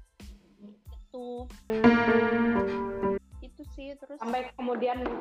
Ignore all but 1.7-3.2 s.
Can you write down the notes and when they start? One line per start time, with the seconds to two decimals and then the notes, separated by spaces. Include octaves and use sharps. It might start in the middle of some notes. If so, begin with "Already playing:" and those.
Already playing: A3
1.84 A#3
2.08 A3
2.55 G3
3.03 G3